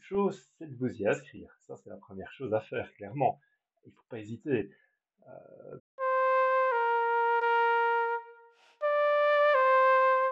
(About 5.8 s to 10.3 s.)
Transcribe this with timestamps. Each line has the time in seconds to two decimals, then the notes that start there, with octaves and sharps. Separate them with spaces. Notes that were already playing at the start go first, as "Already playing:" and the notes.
6.00 C5
6.72 A#4
7.42 A#4
8.83 D5
9.55 C5